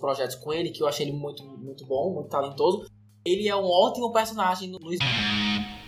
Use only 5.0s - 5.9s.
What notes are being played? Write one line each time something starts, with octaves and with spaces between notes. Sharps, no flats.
C#3
B2
A#2
G#2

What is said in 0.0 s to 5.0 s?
projetos com ele, que eu achei ele muito, muito bom, muito talentoso ele é um ótimo personagem nos